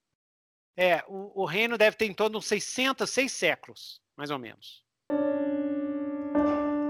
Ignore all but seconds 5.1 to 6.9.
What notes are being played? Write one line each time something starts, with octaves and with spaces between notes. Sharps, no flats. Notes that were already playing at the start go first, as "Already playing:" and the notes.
Already playing: C#4 D4
D4